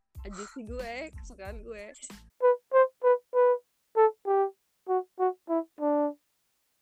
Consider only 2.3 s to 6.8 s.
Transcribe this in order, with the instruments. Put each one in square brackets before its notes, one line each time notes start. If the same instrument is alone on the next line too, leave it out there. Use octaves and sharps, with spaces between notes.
[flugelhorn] B4
C5
B4
B4
A4
G4
F#4
F#4
E4
D4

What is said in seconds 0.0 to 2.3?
Aja si gue, kesukaan gue.